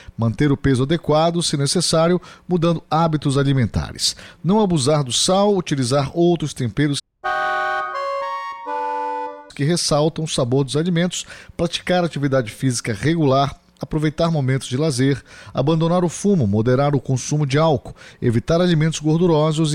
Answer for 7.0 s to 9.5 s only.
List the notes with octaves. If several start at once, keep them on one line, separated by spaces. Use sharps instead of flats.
F#4 D#5 F#5 G5
C#5 C6
A#5 C#6
D4 B4